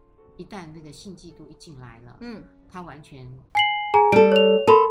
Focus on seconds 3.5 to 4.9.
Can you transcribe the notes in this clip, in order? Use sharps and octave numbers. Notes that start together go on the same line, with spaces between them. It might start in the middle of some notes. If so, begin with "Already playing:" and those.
G#5 C7 F#7
G#4 G#5 A#5
G3 A4 D7
C#5 F7
A4 A#4 B5 C6